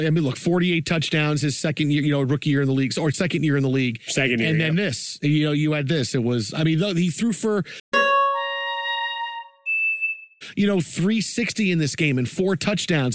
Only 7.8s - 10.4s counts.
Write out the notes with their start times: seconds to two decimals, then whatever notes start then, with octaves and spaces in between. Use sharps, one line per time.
7.93 C#5
8.34 A#5
9.66 E7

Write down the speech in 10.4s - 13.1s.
you know, 360 in this game and four touchdowns.